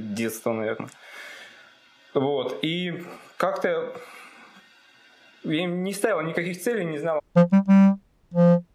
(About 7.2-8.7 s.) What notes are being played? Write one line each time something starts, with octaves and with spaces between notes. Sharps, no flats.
F3
G3
G3
F3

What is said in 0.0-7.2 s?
детства, наверное. Вот. И как-то я не ставил никаких целей, не знал